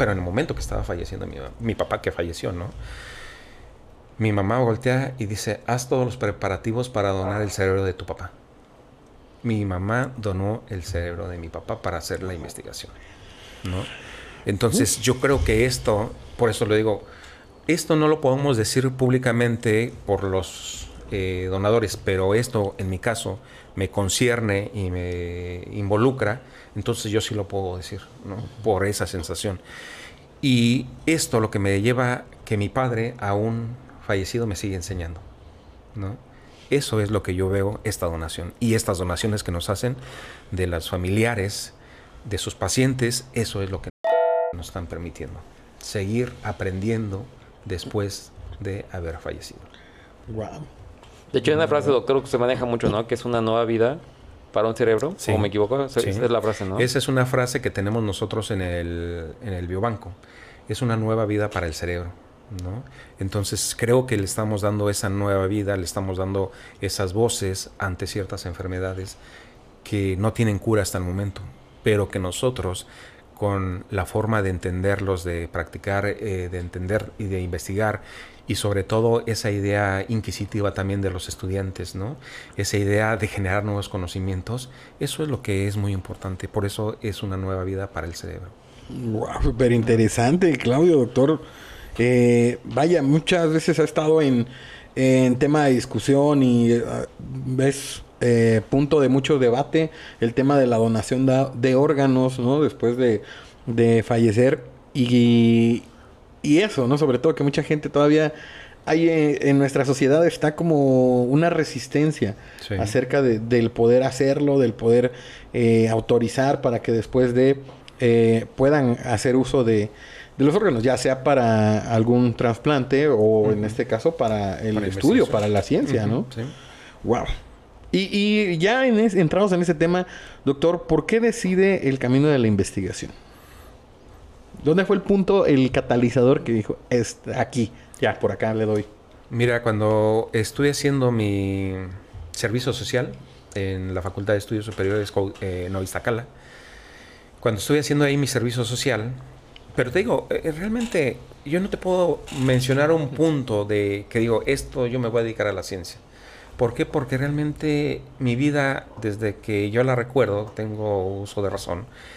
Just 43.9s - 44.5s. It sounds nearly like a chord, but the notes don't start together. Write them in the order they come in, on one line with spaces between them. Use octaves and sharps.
E5 A5 F5 B4